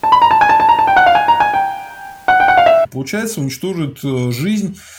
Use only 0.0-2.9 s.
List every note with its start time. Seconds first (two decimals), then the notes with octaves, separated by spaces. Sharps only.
0.03 A5
0.12 B5
0.22 A#5
0.31 A5
0.41 G#5
0.49 A5
0.60 A5
0.69 A#5
0.79 A5
0.87 G5
0.96 F#5
1.06 F5
1.15 G#5
1.28 A#5
1.40 G#5
1.54 G5
2.28 F#5
2.40 G5
2.48 F#5
2.57 F5
2.66 E5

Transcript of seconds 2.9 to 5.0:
И, получается, уничтожит э, жизнь